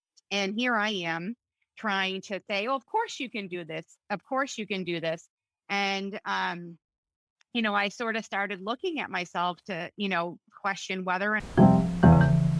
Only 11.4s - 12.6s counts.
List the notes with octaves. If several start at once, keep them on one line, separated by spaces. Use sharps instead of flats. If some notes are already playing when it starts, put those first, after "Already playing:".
C3 F3 G3 C4
E2 E3
C#3
E3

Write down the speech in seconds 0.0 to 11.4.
And here I am trying to say, oh, of course you can do this. Of course you can do this. And, um, you know, I sort of started looking at myself to, you know, question whether or